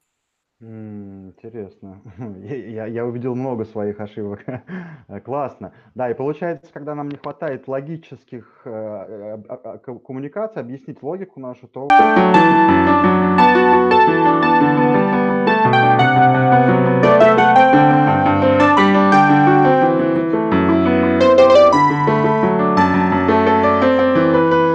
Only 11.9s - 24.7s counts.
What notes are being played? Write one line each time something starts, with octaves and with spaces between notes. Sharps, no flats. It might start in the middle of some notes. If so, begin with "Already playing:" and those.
Already playing: D4 G5
A3
F#3
E3 A5
E3
F#2
D4
F#3
D4
B3 A5
F#4
F#4
A4 A5
E3
D4
B3 A5
D3
B3
G3
B3
B3
A3 A5
B2
G5
D4
C3 F#5
C3
C3
B3
F#3
B3
A3 D5
A3 E5
A3 F#5
C4 G5
D3
C4
G2
G2
C4
D4 A5
G3 B5
D4
D3 G5
D3
F#4
C4
E3
E3
E3
A3
F#2
E4
B3
E4
C4 C5
G4 C5
C5
G4 D5
D3 B5
D3
A3
A3
F#3
D4
F#2 A5
F#2
F#2
A3
A4
D5
C4
C4
E3
B4
B4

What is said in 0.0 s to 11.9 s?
Интересно. Я, я увидел много своих ошибок. Классно. Да, и получается, когда нам не хватает логических э, э, коммуникаций, объяснить логику нашу, то